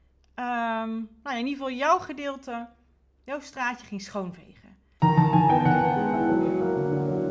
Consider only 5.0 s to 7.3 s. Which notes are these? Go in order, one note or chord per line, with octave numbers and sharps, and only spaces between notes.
D#3 A#5
D#3 A5
D#3 G#5
B3 G5
D#3 F#5
B3
G#3
E4
F#3
F#3
A#3
D3
D3
F#3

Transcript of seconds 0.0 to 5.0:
um, nou in ieder geval jouw gedeelte, jouw straatje ging schoonvegen.